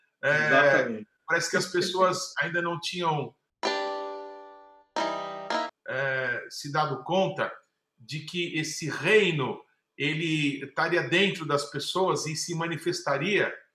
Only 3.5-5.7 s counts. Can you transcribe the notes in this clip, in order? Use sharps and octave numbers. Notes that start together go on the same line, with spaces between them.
D4 G4 B4
E3 G3 D#4
A#3 D#4 E4